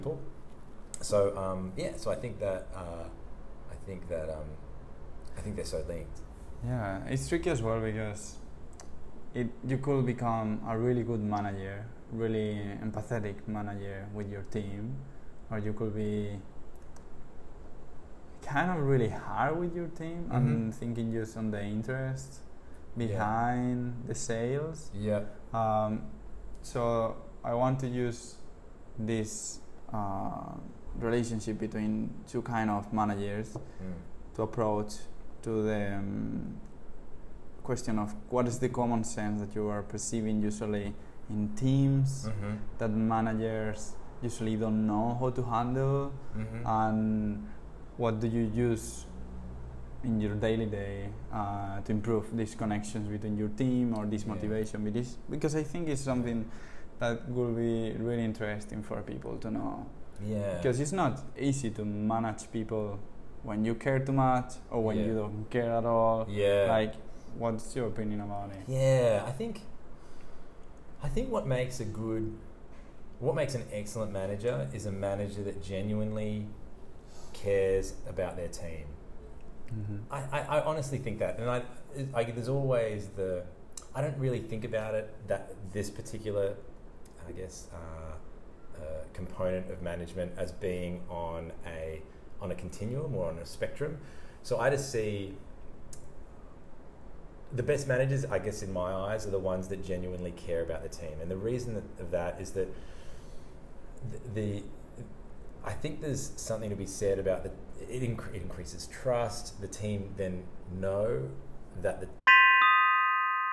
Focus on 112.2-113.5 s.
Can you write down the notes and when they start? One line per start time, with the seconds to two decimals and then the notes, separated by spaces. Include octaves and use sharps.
112.27 C6 G6 A6 B6 D#7 F7
112.62 D#6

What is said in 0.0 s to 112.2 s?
people. So um, yeah, so I think that uh, I think that um, I think they're so linked. Yeah, it's tricky as well because it you could become a really good manager, really empathetic manager with your team, or you could be kind of really hard with your team and Mhm. thinking just on the interest behind the sales. Yeah. Um, so I want to use this uh, relationship between two kind of managers Mm. to approach to the um, question of what is the common sense that you are perceiving usually in teams Mm-hmm. that managers usually don't know how to handle Mm-hmm. and what do you use in your daily day uh, to improve these connections between your team or this Yeah. motivation with this because i think it's something that will be really interesting for people to know yeah. because it's not easy to manage people when you care too much or when Yeah. you don't care at all yeah. like what's your opinion about it Yeah, I think I think what makes a good what makes an excellent manager is a manager that genuinely cares about their team. mm-hmm. I, I, I honestly think that, and I, I there's always the I don't really think about it that this particular I guess uh, uh, component of management as being on a on a continuum or on a spectrum. So I just see the best managers, I guess, in my eyes, are the ones that genuinely care about the team, and the reason of that is that the, the I think there's something to be said about that. It, incre- it increases trust. The team then know that the,